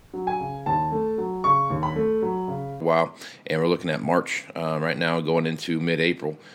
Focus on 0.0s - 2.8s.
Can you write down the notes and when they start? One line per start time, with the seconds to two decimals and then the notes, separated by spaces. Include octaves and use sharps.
0.13 F#3
0.27 G#5
0.40 C#3
0.66 D#2 A5
0.92 A3
1.18 F#3
1.44 C#3 C#6
1.70 D#2
1.83 B5
1.96 A3
2.22 F#3
2.48 C#3